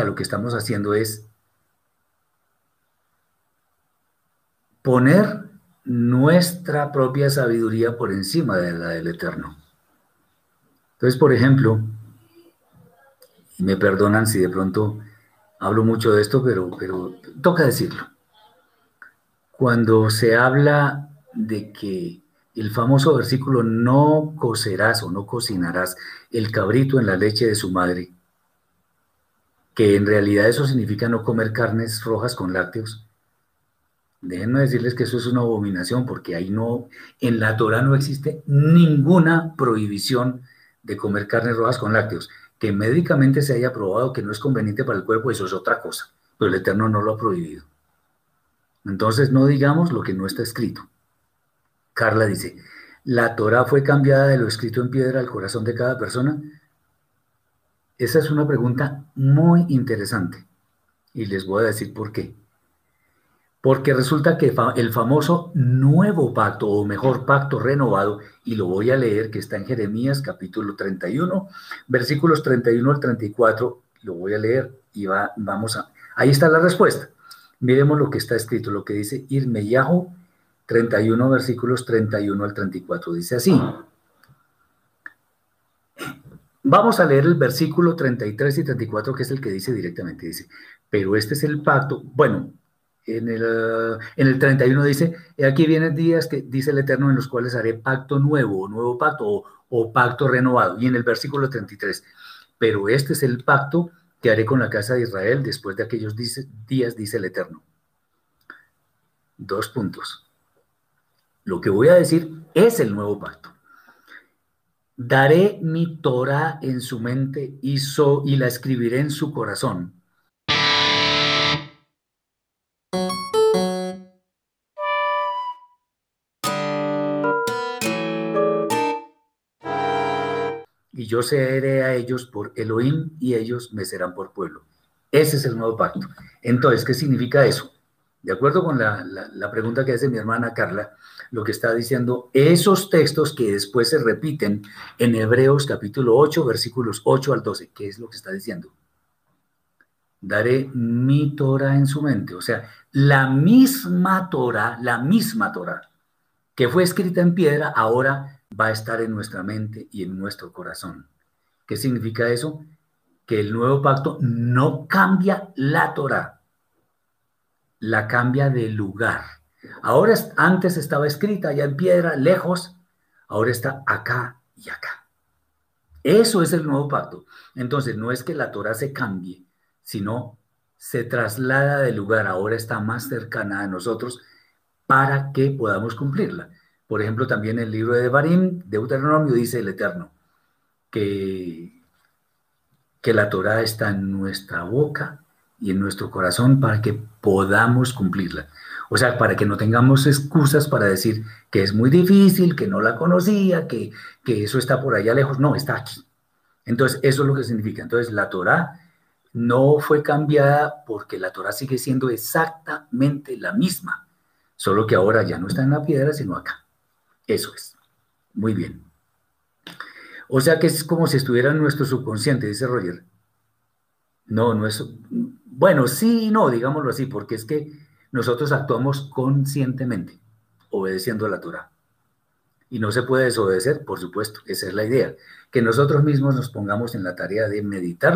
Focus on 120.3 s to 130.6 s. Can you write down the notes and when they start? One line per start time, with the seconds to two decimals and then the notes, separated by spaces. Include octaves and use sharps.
120.50 D3 E4
122.93 F#3
123.09 C#6
123.34 A4
123.54 F#3
124.78 D5 B5
126.44 D3 G3 D4 D#6
127.24 A#4 B5 F6
127.47 B3
127.81 E3 F#3 A3 D#7
128.34 G#4 D5 D6
128.70 D4 D#4 A#4 A5
129.64 G2 C#3 E4 A#4 G5